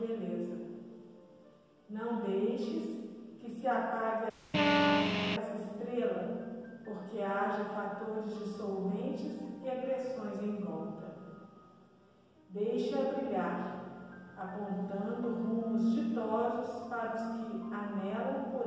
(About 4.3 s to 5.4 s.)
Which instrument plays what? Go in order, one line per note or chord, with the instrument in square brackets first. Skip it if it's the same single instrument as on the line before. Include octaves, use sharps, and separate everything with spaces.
[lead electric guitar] F#2 G#3 [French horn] D4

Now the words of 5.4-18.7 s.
essa estrela, porque haja fatores dissolventes e agressões em volta. Deixa brilhar, apontando rumos ditosos para os que anelam por